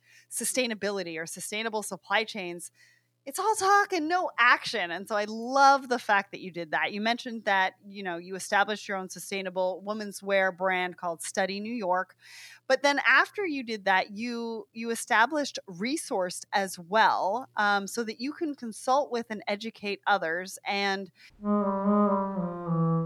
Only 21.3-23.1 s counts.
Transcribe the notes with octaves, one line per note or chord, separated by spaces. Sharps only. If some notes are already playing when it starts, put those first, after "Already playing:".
G#3
G3
G#3
G3
F3
E3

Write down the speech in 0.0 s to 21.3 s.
sustainability or sustainable supply chains it's all talk and no action. And so I love the fact that you did that. You mentioned that, you know, you established your own sustainable women's wear brand called Study New York. But then after you did that, you you established Resourced as well, um, so that you can consult with and educate others and